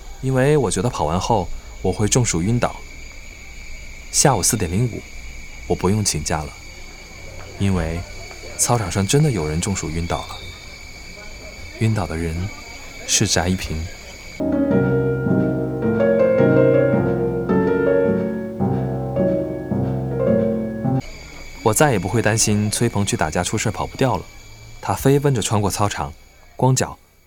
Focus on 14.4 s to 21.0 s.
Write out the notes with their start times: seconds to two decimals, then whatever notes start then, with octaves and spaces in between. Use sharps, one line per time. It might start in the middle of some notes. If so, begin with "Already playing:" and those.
Already playing: D#2 D#3 F#3 C#4 D#4
14.52 C#4
14.70 C2 C3 F#3 A#4
15.26 C2 C3 D#3 F#3
15.82 A2 F3 A#4
16.00 C#5
16.19 C5
16.38 C#2 C3 D#3 F#3 A#4
16.56 C5
16.74 C#5
16.93 C2 A#2 F3 A#4
17.49 F2 C#3 F#3 A4
17.67 A#4
17.86 C#5
18.05 A2 F#3
18.60 C2 C3 F#3
19.15 F2 D#3 F#3 C#5
19.71 C2 C3 F3
20.11 A#4
20.20 C5
20.27 A2 F#3 C#5
20.82 C3 F3